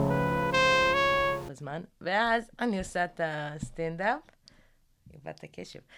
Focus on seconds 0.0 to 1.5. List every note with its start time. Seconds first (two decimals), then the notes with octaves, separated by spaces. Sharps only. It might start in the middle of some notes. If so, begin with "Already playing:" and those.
Already playing: C#2 C#3 F3 A3 C#4
0.10 B4
0.53 C5
0.94 C#5